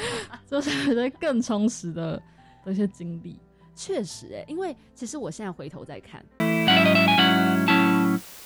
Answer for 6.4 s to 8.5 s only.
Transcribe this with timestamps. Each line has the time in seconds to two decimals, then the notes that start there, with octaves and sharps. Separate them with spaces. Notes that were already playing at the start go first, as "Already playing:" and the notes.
Already playing: E3 A3 E4
6.67 G#2 F#3 C#4 E4 F#5
6.77 E5
6.86 D#5
6.95 E5
7.08 G#5
7.18 G#2 F#3 C#4 E4 F#5
7.68 A2 F#3 C#4 E4 A5